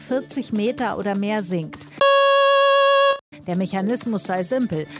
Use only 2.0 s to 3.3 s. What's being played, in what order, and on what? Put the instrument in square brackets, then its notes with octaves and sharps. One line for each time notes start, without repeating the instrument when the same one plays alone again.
[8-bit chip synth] C#5